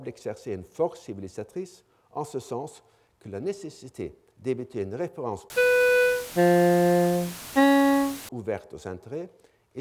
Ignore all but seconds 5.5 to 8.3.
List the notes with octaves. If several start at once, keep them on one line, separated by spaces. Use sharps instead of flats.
B4
F3
C#4